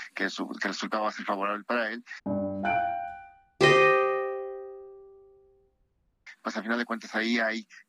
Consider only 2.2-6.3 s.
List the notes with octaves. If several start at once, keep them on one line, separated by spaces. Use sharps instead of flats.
G2
F5 G5 F#6 D7
G4 C5 D#5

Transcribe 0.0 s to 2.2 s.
que, su, que el resultado va a ser favorable para él